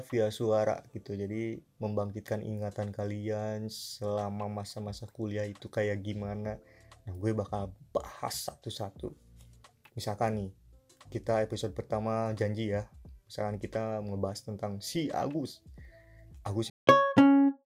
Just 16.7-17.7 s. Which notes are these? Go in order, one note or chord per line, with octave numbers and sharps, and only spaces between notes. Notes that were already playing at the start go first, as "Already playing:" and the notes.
C#5
C#4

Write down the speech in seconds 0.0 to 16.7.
via suara gitu. Jadi membangkitkan ingatan kalian selama masa-masa kuliah itu kayak gimana. Nah gue bakal bahas satu-satu. Misalkan nih kita episode pertama janji ya misalkan kita ngebahas tentang si Agus. Agus